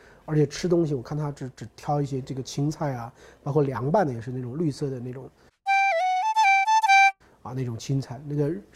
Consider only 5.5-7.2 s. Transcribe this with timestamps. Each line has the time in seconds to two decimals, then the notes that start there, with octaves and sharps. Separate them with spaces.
5.67 G5
5.92 E5
6.00 F#5
6.23 A5
6.35 A5
6.44 G5
6.66 A5
6.83 A5
6.88 G5